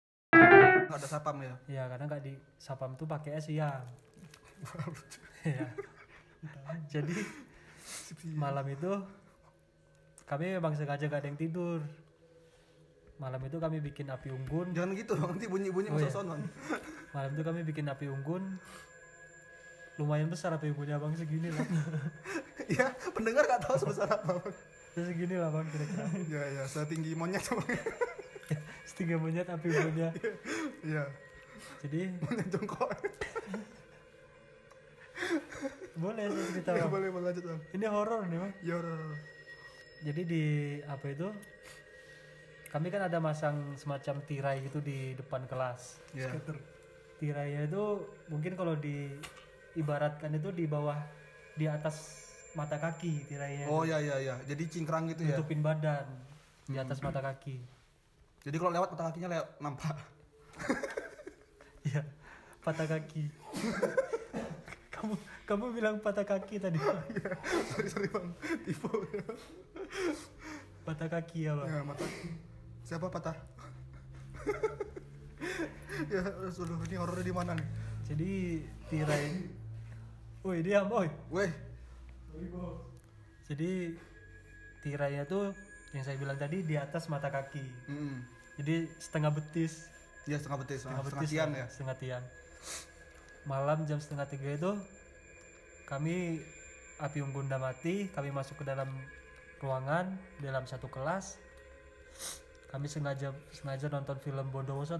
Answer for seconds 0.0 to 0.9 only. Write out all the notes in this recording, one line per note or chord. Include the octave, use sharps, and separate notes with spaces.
E4
F4
G4
F#4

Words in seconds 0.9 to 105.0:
nggak ada sapam ya. ya karena nggak di sapam tuh pakai es siang ya jadi malam itu kami memang sengaja gak ada yang tidur malam itu kami bikin api unggun Jangan gitu bang. Nanti bunyi-bunyi Oh, iya. malam itu kami bikin api unggun lumayan besar api unggunnya bang segini lah Iya, pendengar nggak tahu sebesar apa bang. ya segini lah bang kira-kira Ya ya, setinggi monyet setengah monyet api unggunnya Iya, jadi monyet jongkok. boleh saya cerita Ya bang boleh boleh lanjut bang. ini horor nih bang Ya udah. jadi di apa itu kami kan ada masang semacam tirai gitu di depan kelas Ya. tirainya itu mungkin kalau di ibaratkan itu di bawah di atas mata kaki tirainya Oh ya ya ya. Jadi cingkrang gitu ya. tutupin badan di atas mata kaki Jadi kalau lewat mata kakinya lewat nampak. ya patah kaki kamu kamu bilang patah kaki tadi sorry sorry bang. Tipu. patah kaki ya bang ya mata. Siapa patah? ya sudah ini horornya di mana nih? jadi tirai woi diam woi Weh, jadi tirainya tuh yang saya bilang tadi di atas mata kaki hmm. jadi setengah betis ya setengah betis, setengah setengah, betis tiang lah, ya. setengah tiang malam jam setengah tiga itu kami api unggun mati kami masuk ke dalam ruangan dalam satu kelas kami sengaja sengaja nonton film Bondowoso